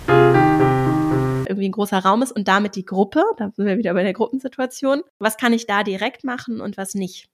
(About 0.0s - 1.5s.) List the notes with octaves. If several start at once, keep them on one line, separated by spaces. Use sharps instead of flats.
C3 F4 G#4
D#3 G4
C3 G4
D#3
C3